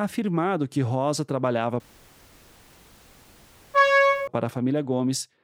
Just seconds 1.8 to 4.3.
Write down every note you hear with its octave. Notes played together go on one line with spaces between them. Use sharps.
C#5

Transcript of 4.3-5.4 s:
para a família Gomes